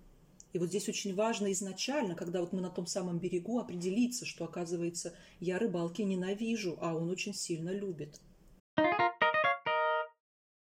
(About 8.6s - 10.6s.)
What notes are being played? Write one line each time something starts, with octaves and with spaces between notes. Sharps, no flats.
D#4
F4
G#4
F4 A#4
A#4 D#5
D#5
C#5 F5
A#4 D#5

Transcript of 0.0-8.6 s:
И вот здесь очень важно изначально, когда вот мы на том самом берегу, определиться, что, оказывается, я рыбалки ненавижу, а он очень сильно любит.